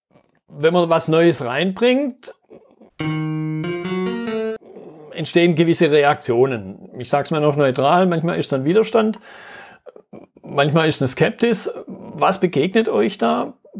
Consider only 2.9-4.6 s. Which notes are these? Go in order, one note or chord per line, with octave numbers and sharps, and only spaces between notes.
D#3
F3
F#3
A#3
A3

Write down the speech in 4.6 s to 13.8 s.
entstehen gewisse Reaktionen. Ich sage es mal noch neutral, manchmal ist dann Widerstand, manchmal ist eine Skeptis. Was begegnet euch da